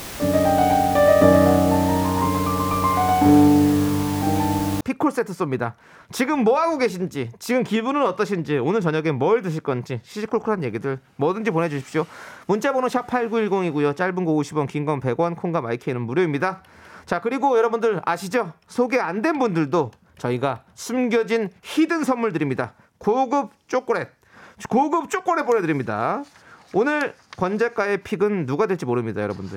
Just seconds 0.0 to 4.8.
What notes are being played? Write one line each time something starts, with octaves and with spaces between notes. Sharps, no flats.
F#2 D3 D5
D#5
G5
F#5
G5
D5
D#5
F#2 D#3 D5
D#5
F#5
A5
A#5
C6
A#5
F#2 D3 C6
C6
D6
C6
D6
C6
F#5
F#5
G2 D3
G2 D#3 G5
A5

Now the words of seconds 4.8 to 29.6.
피콜 세트 쏩니다. 지금 뭐 하고 계신지, 지금 기분은 어떠신지, 오늘 저녁에 뭘 드실 건지 시시콜콜한 얘기들 뭐든지 보내주십시오. 문자번호 샵 #8910이고요. 짧은 거 50원, 긴 건 100원, 콩과 마이크는 무료입니다. 자 그리고 여러분들 아시죠? 소개 안 된 분들도 저희가 숨겨진 히든 선물 드립니다. 고급 초콜릿, 고급 초콜릿 보내드립니다. 오늘 권 작가의 픽은 누가 될지 모릅니다, 여러분들.